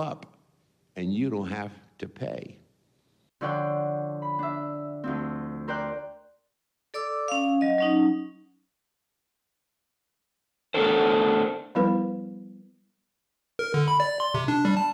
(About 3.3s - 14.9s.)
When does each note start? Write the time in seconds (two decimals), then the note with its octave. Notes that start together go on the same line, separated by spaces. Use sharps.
3.41 D3 F3 C#5 D5 F#5 G5
4.22 B5
4.39 D4 E5
5.04 D2 F3 C4
5.68 A#4 C5 D5 G5 F#6
6.94 A4 D5 D6 E6
7.28 C#4 F5
7.61 F#3 D#5
7.78 F#3 C#4 D#4
10.74 A3 B3 D4 A4 A#4 C5
11.75 F3 G3 B3 E4 A#4 B4
13.59 A#4
13.74 D3
13.88 B5
14.00 D5
14.20 C6
14.34 C3
14.48 D4
14.65 G3
14.77 A5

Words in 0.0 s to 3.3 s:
up, and you don't have to pay.